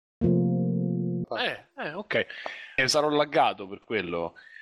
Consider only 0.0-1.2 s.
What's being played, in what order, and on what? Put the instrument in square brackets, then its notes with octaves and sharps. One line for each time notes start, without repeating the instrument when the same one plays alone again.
[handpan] C3 F3 A3 A#3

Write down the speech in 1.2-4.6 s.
parla. Eh, eh, ok. Eh, sarò laggato per quello.